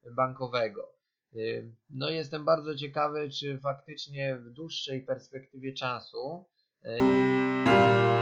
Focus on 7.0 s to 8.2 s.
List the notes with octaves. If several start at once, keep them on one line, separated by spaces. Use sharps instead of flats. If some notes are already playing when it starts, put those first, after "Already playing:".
Already playing: C3 G3
A#2 G3 F4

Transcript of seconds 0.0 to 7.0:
bankowego. No jestem bardzo ciekawy, czy faktycznie w dłuższej perspektywie czasu